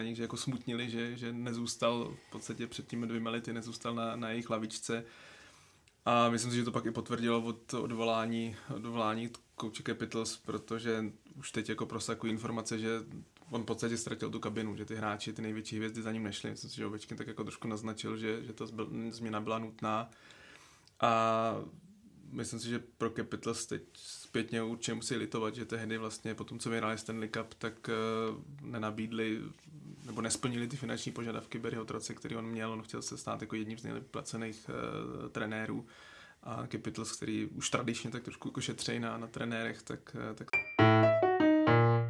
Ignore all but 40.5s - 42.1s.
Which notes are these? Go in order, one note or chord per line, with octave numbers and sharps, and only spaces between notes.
D7
A2
E5
F#4
D#4
A#2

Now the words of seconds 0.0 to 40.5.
nich, že jako smutnili, že, že nezůstal v podstatě před těmi dvěma lety, nezůstal na, na jejich lavičce. A myslím si, že to pak i potvrdilo od odvolání, odvolání kouče Capitals, protože už teď jako prosakují informace, že on v podstatě ztratil tu kabinu, že ty hráči, ty největší hvězdy za ním nešli. Myslím si, že Ovečkin tak jako trošku naznačil, že, že ta změna byla nutná a myslím si, že pro Capitals teď zpětně určitě musí litovat, že tehdy vlastně po tom, co vyhráli Stanley Cup, tak uh, nenabídli nebo nesplnili ty finanční požadavky Barryho Troce, který on měl. On chtěl se stát jako jedním z nejlépe placených uh, trenérů a Capitals, který už tradičně tak trošku jako šetří na, na trenérech, tak, uh, tak